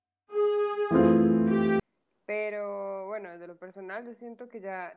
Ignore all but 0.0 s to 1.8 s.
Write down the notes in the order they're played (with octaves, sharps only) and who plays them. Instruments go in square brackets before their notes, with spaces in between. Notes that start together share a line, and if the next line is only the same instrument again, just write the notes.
[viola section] G#4
[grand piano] E3 A3 C4 F4
[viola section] G4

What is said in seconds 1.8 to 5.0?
Pero bueno, desde lo personal yo siento que ya,